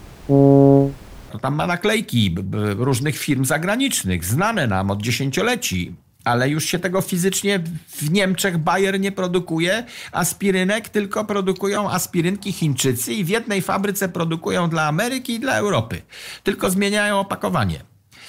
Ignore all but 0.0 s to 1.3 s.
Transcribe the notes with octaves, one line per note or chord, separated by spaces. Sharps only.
C#3